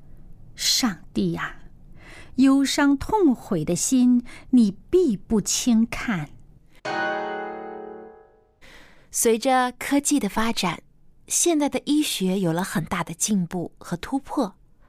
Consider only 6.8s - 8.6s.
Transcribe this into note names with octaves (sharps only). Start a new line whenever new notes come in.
A2 F#3 G#4 B4 D#5 F#5 G5 A#5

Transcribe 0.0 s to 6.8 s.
上帝呀！忧伤痛悔的心，你必不轻看。